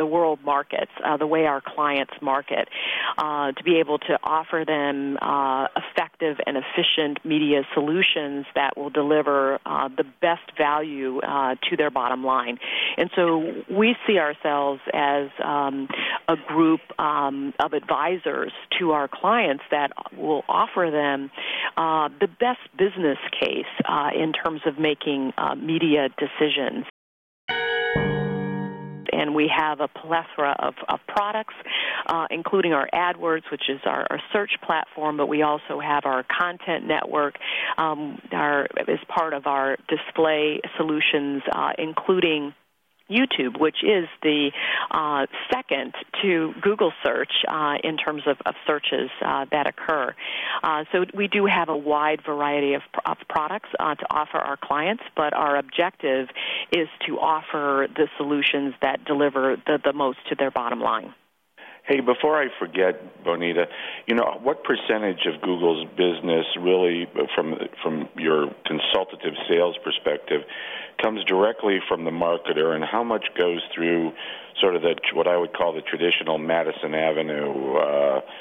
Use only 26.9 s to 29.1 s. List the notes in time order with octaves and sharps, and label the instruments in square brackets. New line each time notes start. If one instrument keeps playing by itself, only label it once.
[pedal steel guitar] G#4 A#4 F#5
[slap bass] D3 G3